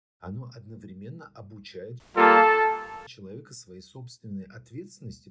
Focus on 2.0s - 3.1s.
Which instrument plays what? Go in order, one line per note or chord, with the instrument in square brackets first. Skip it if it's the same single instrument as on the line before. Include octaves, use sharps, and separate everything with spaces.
[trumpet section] G3 A#3 F4 A4 A5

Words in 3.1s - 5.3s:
человека своей собственной ответственности